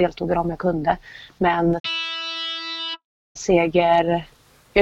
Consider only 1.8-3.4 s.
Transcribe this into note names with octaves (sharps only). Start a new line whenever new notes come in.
E4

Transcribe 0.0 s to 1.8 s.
deltog i dem jag kunde. Men